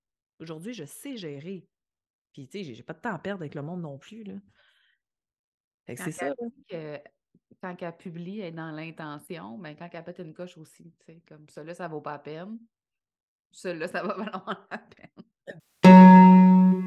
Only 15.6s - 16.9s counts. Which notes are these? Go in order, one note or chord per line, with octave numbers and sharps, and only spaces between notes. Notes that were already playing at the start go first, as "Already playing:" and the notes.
F#3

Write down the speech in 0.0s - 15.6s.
Aujourd'hui, je sais gérer. Puis, tu sais, j'ai pas de temps à perdre avec le monde non plus, là. c'est ça. quand elle publie, elle est dans l'intention, mais quand elle pète une coche aussi, tu sais, comme ça, là, ça vaut pas la peine. Celui-là, ça va valoir la peine.